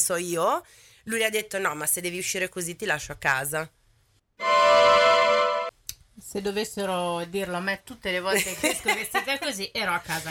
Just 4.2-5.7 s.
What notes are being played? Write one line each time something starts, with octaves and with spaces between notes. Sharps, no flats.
B4 D5 E5 C6